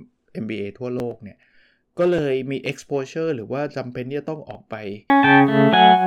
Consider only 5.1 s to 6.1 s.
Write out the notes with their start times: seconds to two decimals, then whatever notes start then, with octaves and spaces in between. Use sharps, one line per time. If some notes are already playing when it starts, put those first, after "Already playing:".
Already playing: C#4
5.23 C#3 G5 A5
5.48 A3
5.73 F#3 F#5 G#5